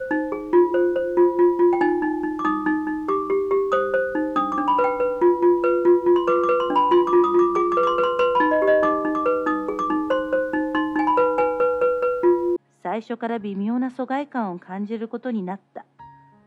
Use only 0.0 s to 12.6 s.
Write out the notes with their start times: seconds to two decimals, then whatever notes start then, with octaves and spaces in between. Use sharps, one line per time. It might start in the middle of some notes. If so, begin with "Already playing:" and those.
Already playing: C5
0.11 D#4
0.32 G#4
0.53 F4
0.74 C5
0.96 C5
1.17 F4
1.39 F4
1.59 F4
1.73 G5
1.81 D#4 G#5
2.02 D#4
2.23 D#4
2.39 D6
2.45 D#4 D#6
2.66 D#4
2.87 D#4
3.08 G4 D6
3.30 G4
3.51 G4
3.72 C5 D#6
3.94 C5
4.15 D#4
4.36 D4 D#6
4.52 D6
4.58 D4
4.68 B5
4.79 B4
4.84 G5
5.00 B4
5.21 F4
5.42 F4
5.64 B4
5.85 F4
6.06 F4
6.16 C6
6.27 B4 D6
6.44 D6
6.49 B4
6.60 C6
6.70 D4
6.76 B5
6.91 F4 C6
7.07 D6
7.13 F4
7.24 D#6
7.34 F4 D6
7.55 G#4 D6
7.72 D6
7.77 B4
7.83 D6
7.87 C6
7.98 B4
8.04 C6
8.19 B4 C6
8.35 D#4 B5
8.51 D#5
8.62 G4
8.67 D#5
8.83 D#4 D6
9.05 D#4
9.15 D6
9.26 B4
9.46 D#4 D#6
9.68 G#4
9.79 D6
9.90 D#4
10.10 C5 C6
10.33 C5
10.53 D#4
10.75 D#4 C6
10.96 D#4 G#5
11.07 B5
11.17 B4
11.38 B4 G#5
11.60 B4
11.81 B4
12.02 B4
12.23 F4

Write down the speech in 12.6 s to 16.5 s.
最初から微妙な疎外感を感じることになった。